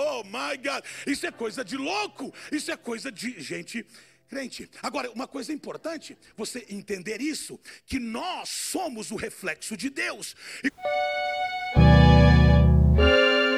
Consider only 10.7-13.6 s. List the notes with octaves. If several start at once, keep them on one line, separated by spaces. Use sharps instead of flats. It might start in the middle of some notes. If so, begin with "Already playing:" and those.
D5 F#5
D2 B2 D#3 F#3 B3 D5 G#5
C4 G#4 D5 F6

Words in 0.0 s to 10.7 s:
Oh, my God. Isso é coisa de louco. Isso é coisa de gente crente. Agora, uma coisa importante, você entender isso, que nós somos o reflexo de Deus, e